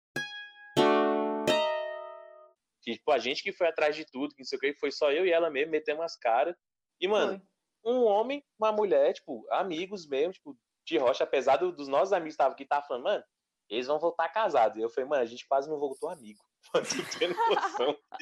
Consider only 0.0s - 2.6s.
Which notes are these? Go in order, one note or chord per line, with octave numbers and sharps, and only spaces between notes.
G#5
A3 D4 F#4
D#5 E5 A#5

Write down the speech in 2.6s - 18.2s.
Que, tipo, a gente que foi atrás de tudo, que não sei o que, foi só eu e ela mesmo, metemos as caras. E, mano, Foi. um homem, uma mulher, tipo, amigos mesmo, tipo, de rocha, apesar do- dos nossos amigos que estavam aqui, tava falando, mano, eles vão voltar casados. E eu falei, mano, a gente quase não voltou amigo. Pra tu noção.